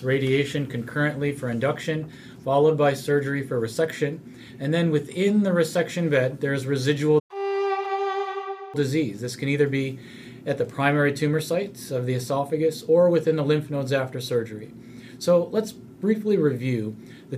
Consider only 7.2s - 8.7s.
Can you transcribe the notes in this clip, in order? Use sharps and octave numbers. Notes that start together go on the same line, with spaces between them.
G4
G4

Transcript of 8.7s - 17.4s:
disease. This can either be at the primary tumor sites of the esophagus or within the lymph nodes after surgery. So let's briefly review the